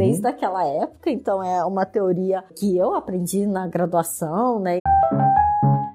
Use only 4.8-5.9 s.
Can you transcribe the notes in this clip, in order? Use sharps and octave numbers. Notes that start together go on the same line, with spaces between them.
D#2 G5
E5
C#3 G#3 C#4
G5
D#2 G#5
C#3 G#3 C#4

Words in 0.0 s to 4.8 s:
desde aquela época, então é uma teoria que eu aprendi na graduação, né?